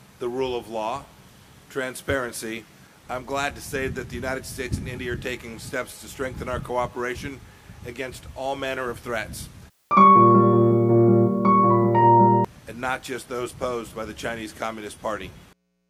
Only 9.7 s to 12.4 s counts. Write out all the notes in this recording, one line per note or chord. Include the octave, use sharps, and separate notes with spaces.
D6
G3 C#6
A#2
G3
A#2
G3
A#2
G3
A#2
G3 C#6
A#2
B5
G3
A#5
A#2
G3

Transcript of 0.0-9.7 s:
the rule of law, transparency. I'm glad to say that the United States and India are taking steps to strengthen our cooperation against all manner of threats.